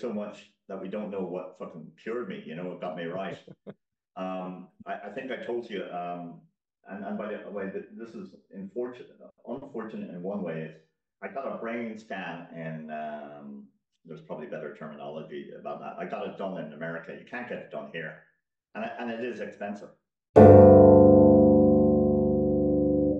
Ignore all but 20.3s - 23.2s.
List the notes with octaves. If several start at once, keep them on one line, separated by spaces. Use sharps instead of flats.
D2 G2 A3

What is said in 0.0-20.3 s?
so much that we don't know what fucking cured me. You know, it got me right. um, I, I, think I told you, um, and, and by the way, this is unfortunate, unfortunate in one way. Is I got a brain scan and um, there's probably better terminology about that. I got it done in America. You can't get it done here, and and it is expensive.